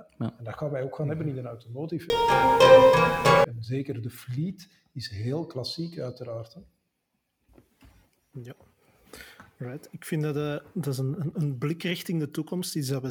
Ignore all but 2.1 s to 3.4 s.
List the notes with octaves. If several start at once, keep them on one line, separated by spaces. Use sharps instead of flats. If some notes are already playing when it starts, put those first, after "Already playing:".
Already playing: A#4
A#2 G3 C4
A#2 G3 C4 C5
E3 A#3
E3 G3 A#3 C#5